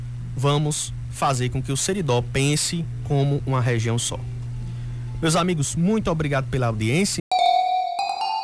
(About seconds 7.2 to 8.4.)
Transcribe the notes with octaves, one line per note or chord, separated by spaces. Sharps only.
F#5
F5
F#5
G5
G5
A5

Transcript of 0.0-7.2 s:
vamos fazer com que o Seridó pense como uma região só. Meus amigos, muito obrigado pela audiência.